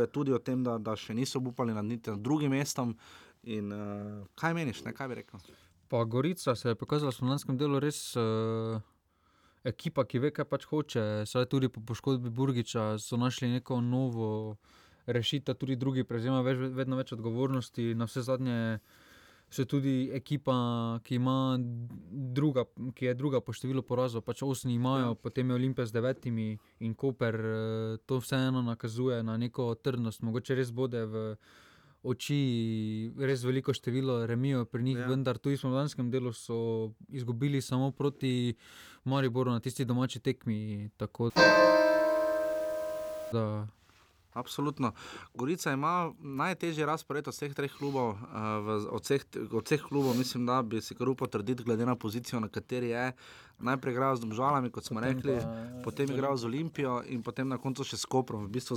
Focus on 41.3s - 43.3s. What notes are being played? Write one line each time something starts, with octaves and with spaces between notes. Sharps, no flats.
D#4 E4 A4 C5 D5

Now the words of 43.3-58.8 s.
Da, Absolutno. Gorica ima najtežji razpored od vseh treh klubov. Uh, v, od, vseh, od vseh klubov mislim, da bi se kar upal trditi, glede na pozicijo, na kateri je. Najprej igral z Domžalami, kot smo Potem rekli, pa potem z igral z Olimpijo in potem na koncu še s Koprom. V bistvu